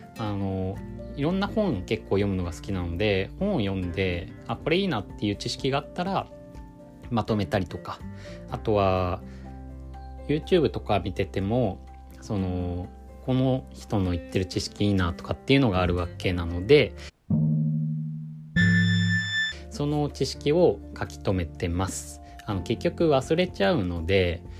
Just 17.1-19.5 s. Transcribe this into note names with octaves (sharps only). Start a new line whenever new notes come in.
D#3 A3 A#3
G#2 F3 A6